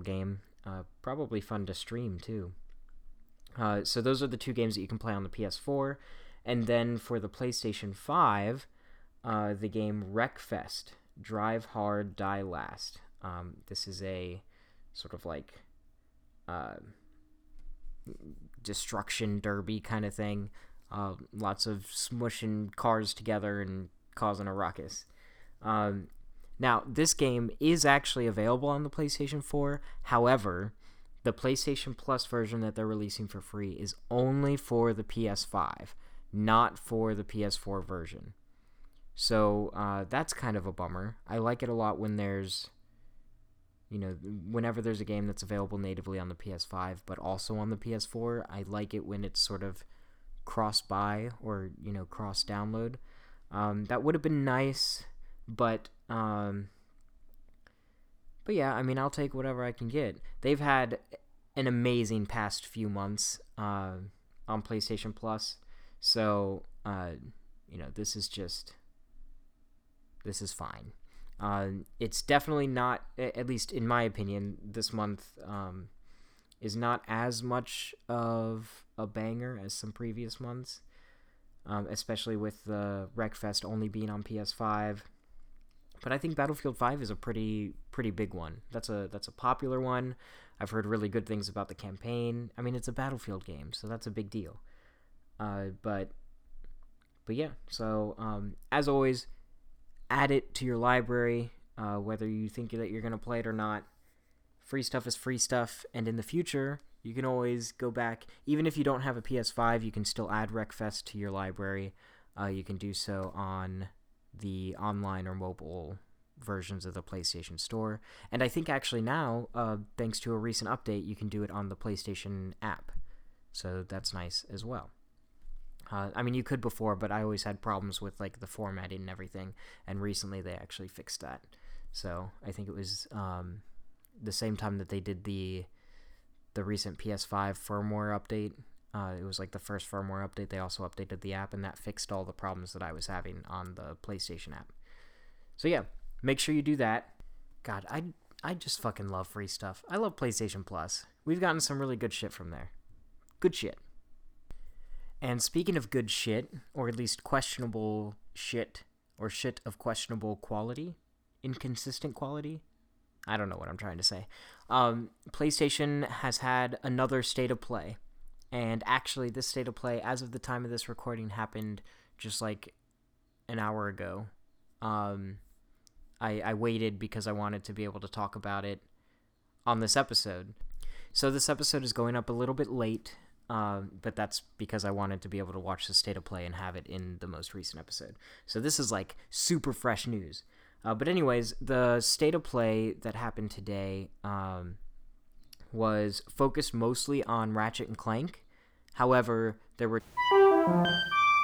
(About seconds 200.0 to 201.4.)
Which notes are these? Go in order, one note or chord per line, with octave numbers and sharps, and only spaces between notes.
B5
G4
E4
F3
G6
D6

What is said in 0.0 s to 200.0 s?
game. Uh, probably fun to stream, too. Uh, so those are the two games that you can play on the PS4. And then for the PlayStation 5, uh, the game Wreckfest Drive Hard, Die Last. Um, this is a sort of like uh, destruction derby kind of thing. Uh, lots of smushing cars together and causing a ruckus. Um, now, this game is actually available on the PlayStation 4. However, the PlayStation Plus version that they're releasing for free is only for the PS5, not for the PS4 version. So uh, that's kind of a bummer. I like it a lot when there's you know, whenever there's a game that's available natively on the PS5 but also on the PS4, I like it when it's sort of cross buy or you know cross download. Um, that would have been nice, but um, but yeah, I mean, I'll take whatever I can get. They've had an amazing past few months uh, on PlayStation Plus, so uh, you know this is just this is fine. Uh, it's definitely not, at least in my opinion, this month um, is not as much of a banger as some previous months, um, especially with the Wreckfest only being on PS5. But I think Battlefield 5 is a pretty pretty big one. That's a that's a popular one. I've heard really good things about the campaign. I mean, it's a Battlefield game, so that's a big deal. Uh, but but yeah, so um, as always, add it to your library, uh, whether you think that you're to play it or not. Free stuff is free stuff, and in the future, you can always go back. Even if you don't have a PS5, you can still add Wreckfest to your library. Uh, you can do so on the online or mobile versions of the PlayStation Store. And I think actually now, uh, thanks to a recent update, you can do it on the PlayStation app. So that's nice as well. Uh, I mean, you could before, but I always had problems with like the formatting and everything. And recently, they actually fixed that. So I think it was um, the same time that they did the the recent PS5 firmware update. Uh, it was like the first firmware update. They also updated the app, and that fixed all the problems that I was having on the PlayStation app. So yeah, make sure you do that. God, I I just fucking love free stuff. I love PlayStation Plus. We've gotten some really good shit from there. Good shit. And speaking of good shit, or at least questionable shit, or shit of questionable quality, inconsistent quality, I don't know what I'm trying to say. Um, PlayStation has had another state of play. And actually, this state of play, as of the time of this recording, happened just like an hour ago. Um, I, I waited because I wanted to be able to talk about it on this episode. So this episode is going up a little bit late, uh, but that's because I wanted to be able to watch the state of play and have it in the most recent episode. So this is like super fresh news. Uh, but anyways, the state of play that happened today um, was focused mostly on Ratchet and Clank. However, there were